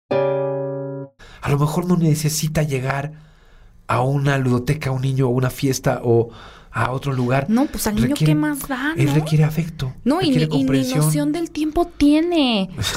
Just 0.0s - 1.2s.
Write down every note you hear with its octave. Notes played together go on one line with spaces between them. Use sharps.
C#3 G4 D5 G#5